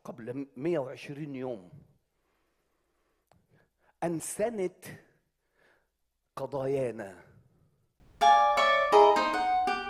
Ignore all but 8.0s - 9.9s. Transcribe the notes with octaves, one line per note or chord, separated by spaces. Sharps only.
D5 F5 G#5
C#5 D5 E5 C#6
E4 G#4 D#5 A#5
D#4 C5
F#5
G4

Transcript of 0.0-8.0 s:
قبل 120 يوم. أنسنت قضايانا.